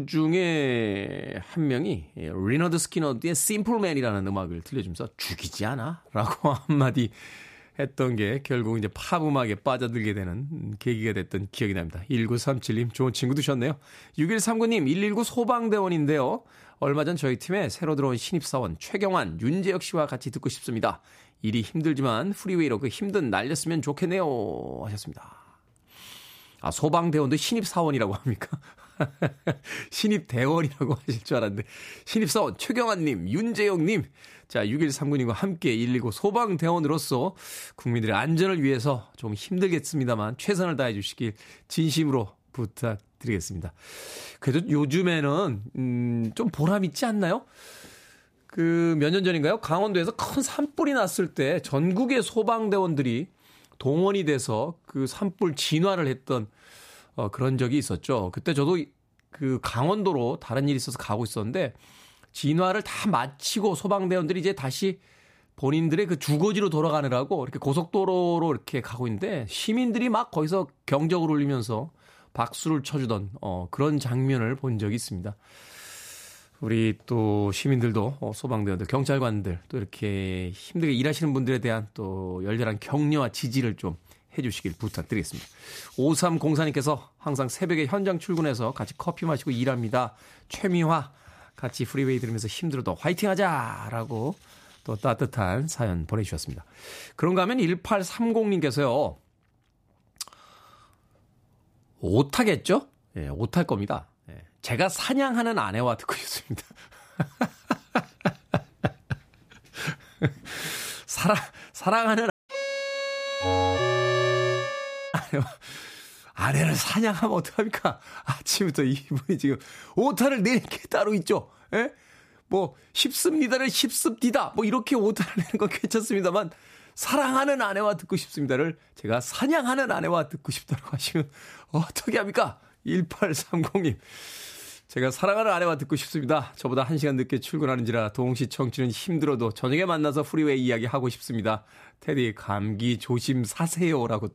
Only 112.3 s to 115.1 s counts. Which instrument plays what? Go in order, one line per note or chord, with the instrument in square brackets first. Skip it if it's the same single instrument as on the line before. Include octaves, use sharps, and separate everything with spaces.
[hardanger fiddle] C#5
[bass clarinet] F#2 [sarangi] G#5
[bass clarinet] B2 [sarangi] D5